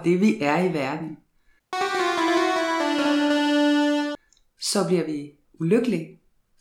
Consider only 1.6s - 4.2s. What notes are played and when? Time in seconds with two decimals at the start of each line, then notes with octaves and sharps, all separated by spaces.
1.73 F#4
1.81 G4
1.95 F#4
2.00 F4
2.18 E4
2.27 F4
2.37 F#4
2.56 E4
2.80 D4
2.98 C#4
3.05 D4
3.30 D4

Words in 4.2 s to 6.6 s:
så bliver vi ulykkelige,